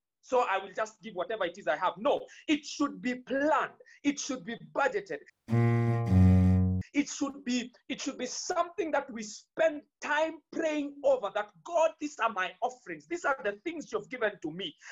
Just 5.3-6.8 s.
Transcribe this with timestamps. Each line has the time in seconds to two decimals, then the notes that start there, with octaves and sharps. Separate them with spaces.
5.51 A#2
6.08 F#2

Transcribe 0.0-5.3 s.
So I will just give whatever it is I have. No, it should be planned. It should be budgeted.